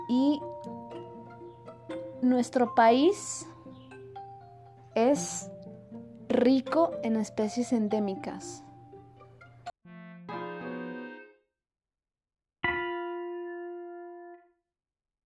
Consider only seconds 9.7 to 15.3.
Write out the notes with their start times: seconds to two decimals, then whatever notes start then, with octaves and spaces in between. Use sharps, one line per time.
9.85 F3 A3
10.29 D#4 F4 G#4 C5 D5 B5
10.61 B3 F#4 G#4 C#5
12.64 F4 B5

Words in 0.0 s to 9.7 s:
Y nuestro país es rico en especies endémicas.